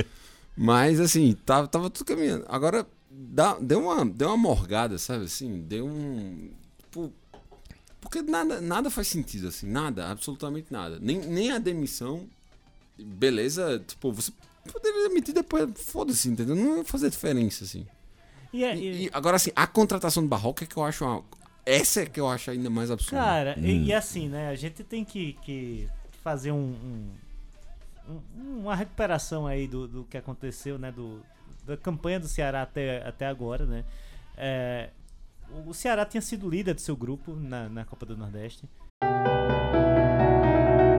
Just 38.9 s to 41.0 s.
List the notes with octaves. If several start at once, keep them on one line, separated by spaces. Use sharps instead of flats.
B2 G4
C2 B4
C2 B4
B2 E4
B2 E4
C2 F#4
C2 D#4
E4
B2 F#4
F#4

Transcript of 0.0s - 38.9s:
Mas assim, tava, tava tudo caminhando. Agora, dá, deu, uma, deu uma morgada, sabe assim? Deu um. Tipo, porque nada, nada faz sentido, assim, nada, absolutamente nada. Nem, nem a demissão, beleza, tipo, você poderia demitir depois, foda-se, entendeu? Não ia fazer diferença, assim. E, é- E, e- e agora, assim, a contratação do Barroca é que eu acho uma. Essa é que eu acho ainda mais absurda. Cara, e- Hum. e, assim, né? A gente tem que, que fazer um, um- um- uma recuperação aí do, do que aconteceu, né? Do, da campanha do Ceará até, até agora, né? É, o Ceará tinha sido líder do seu grupo na, na Copa do Nordeste.